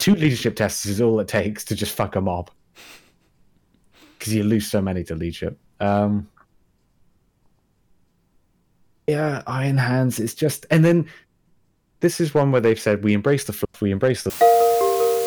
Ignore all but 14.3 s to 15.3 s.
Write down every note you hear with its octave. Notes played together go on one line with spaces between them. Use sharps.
A#4 F5
A#4
G4
A#4